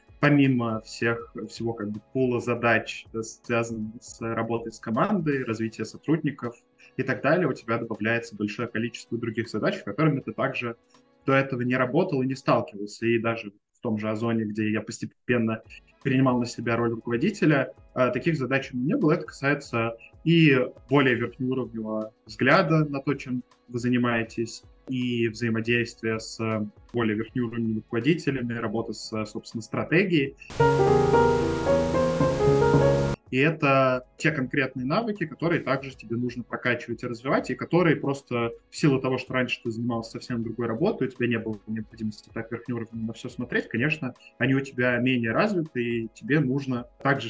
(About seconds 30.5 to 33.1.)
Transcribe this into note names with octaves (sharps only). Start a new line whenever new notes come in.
C#3 A#4
G4
E2 G#4
E2 A#4
E3
E2 C#5
E2 C5
C#2 C5
G#4
C#3
A#4
C#2
C#5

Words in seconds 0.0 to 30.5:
помимо всех, всего как бы пула задач, э, связанных с работой с командой, развития сотрудников и так далее, у тебя добавляется большое количество других задач, которыми ты также до этого не работал и не сталкивался. И даже в том же Озоне, где я постепенно принимал на себя роль руководителя, таких задач у меня не было. Это касается и более верхнеуровневого взгляда на то, чем вы занимаетесь, и взаимодействие с более верхнеуровневыми руководителями, работа с, собственно, стратегией.